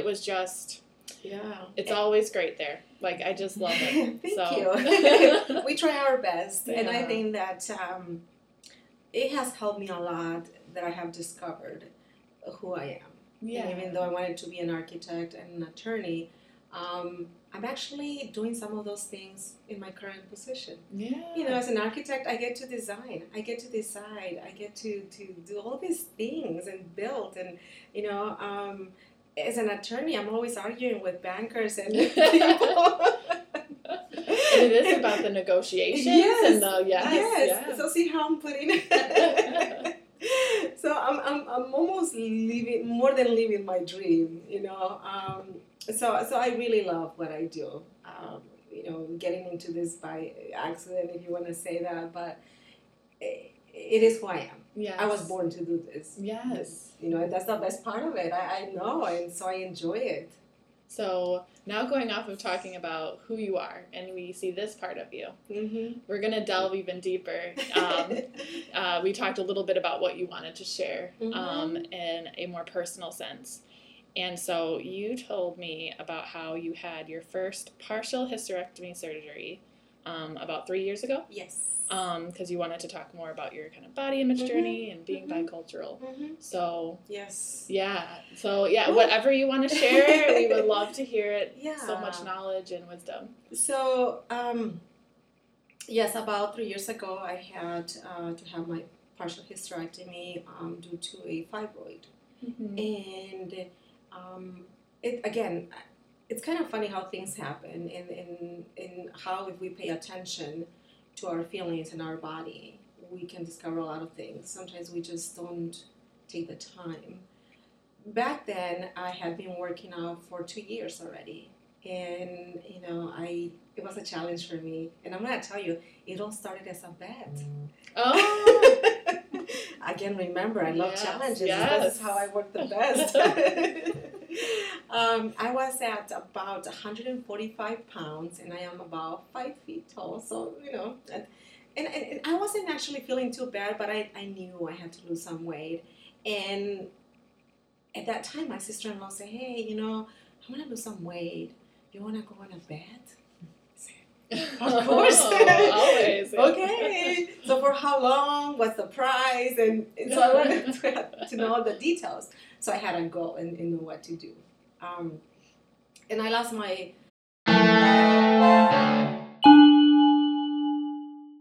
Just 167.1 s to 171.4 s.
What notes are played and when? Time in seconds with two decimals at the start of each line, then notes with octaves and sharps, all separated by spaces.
167.48 F3 F#3 A3 E4
167.82 B4 D#5 G5 G#5
168.40 C5 F5 A5
168.71 D2 C#5
169.43 D4 G#5 F#7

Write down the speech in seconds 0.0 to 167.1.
it was just. Yeah. It's always great there. Like I just love it. Thank so. you. we try our best, and I think that um, it has helped me a lot that I have discovered who I am. yeah. And even though I wanted to be an architect and an attorney, um, I'm actually doing some of those things in my current position. yeah. You know, as an architect, I get to design, I get to decide, I get to, to do all these things and build. And, you know, um, as an attorney, I'm always arguing with bankers and people. and it is about the negotiations Yes, and the yes. yes. So see how I'm putting it. so I'm, I'm, I'm almost living more than living my dream you know um, so so I really love what I do um, you know getting into this by accident if you want to say that but it is who I am. Yes. I was born to do this. Yes. You know, that's the best part of it. I, I know, and so I enjoy it. So now going off of talking about who you are, and we see this part of you, Mm-hmm. we're gonna delve even deeper. Um, uh, we talked a little bit about what you wanted to share um, in a more personal sense. And so you told me about how you had your first partial hysterectomy surgery um, about three years ago yes. because you wanted to talk more about your kind of body image Mhm, journey and being mhm. bicultural. Mm-hmm. So Yes. yeah, so yeah, whatever you want to share, we would love to hear it. Yeah. So much knowledge and wisdom. So, um, yes, about three years ago, I had uh, to have my partial hysterectomy um, due to a fibroid. And um, it again, it's kind of funny how things happen, and in, in how if we pay attention to our feelings and our body, we can discover a lot of things. Sometimes we just don't take the time. Back then, I had been working out for two years already, and you know, I it was a challenge for me. And I'm gonna tell you, it all started as a bet. Oh, Again, remember, I love Yes, challenges. yes. This is how I work the best. um, I was at about 145 pounds, and I am about five feet tall. So you know, and, and, and I wasn't actually feeling too bad, but I, I knew I had to lose some weight. And at that time, my sister-in-law said, "Hey, you know, I want to lose some weight. You want to go on a bet?" Of course. always. okay. So for how long? What's the price? And, and so I wanted to, to know all the details. So I had a goal and, and know what to do. Um, and I lost my